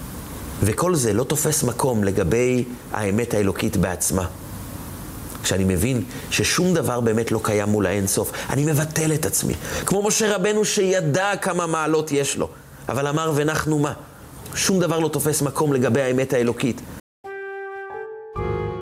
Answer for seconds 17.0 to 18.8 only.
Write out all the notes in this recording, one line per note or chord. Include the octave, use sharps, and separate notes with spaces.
G4 G5
A4 G#5
A1 D#2 G#2 F3 F#4 G#4 A#4 D6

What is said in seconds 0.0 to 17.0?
וכל זה לא תופס מקום לגבי האמת האלוקית בעצמה. כשאני מבין ששום דבר באמת לא קיים מול האינסוף, אני מבטל את עצמי. כמו משה רבנו שידע כמה מעלות יש לו, אבל אמר ונחנו מה? שום דבר לא תופס מקום לגבי האמת האלוקית.